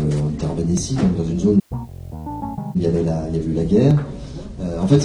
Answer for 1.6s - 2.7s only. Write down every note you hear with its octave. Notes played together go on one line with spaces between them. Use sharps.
C2 B2 A#3
F1
D#2
A1 D4
G#1 F#2 A3 C#4
C3 D#3 G3 G#3